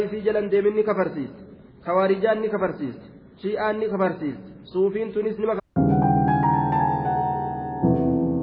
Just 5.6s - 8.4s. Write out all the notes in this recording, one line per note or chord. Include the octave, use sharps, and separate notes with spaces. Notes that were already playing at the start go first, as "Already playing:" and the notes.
D#2 C#3 E3 G3 F5
F#5
G5
G#5
A#5
A5
A5
G#5
F#5
F1 E2 C3 E3